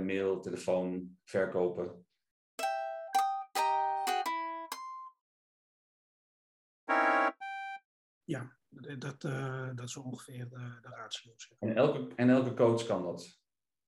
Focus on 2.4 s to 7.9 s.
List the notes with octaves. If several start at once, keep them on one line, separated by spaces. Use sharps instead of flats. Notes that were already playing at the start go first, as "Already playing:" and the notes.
E5 G5
G5 D#6
G4 D#5 G5 A#5
F#4 G#4 G5
E4
C6
C4 C#4 D#4 E4 A#4 C#5
G5